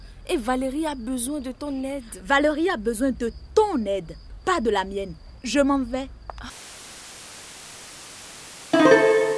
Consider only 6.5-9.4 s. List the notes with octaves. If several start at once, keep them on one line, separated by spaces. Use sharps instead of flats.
E4
D#4
C5
A4